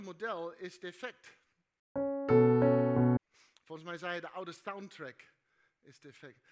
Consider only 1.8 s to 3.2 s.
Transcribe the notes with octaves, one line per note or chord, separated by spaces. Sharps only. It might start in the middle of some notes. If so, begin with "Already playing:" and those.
C#4
B2 A4
C#4
B2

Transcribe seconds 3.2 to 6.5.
Volgens mij zei hij, de oude soundtrack is defect.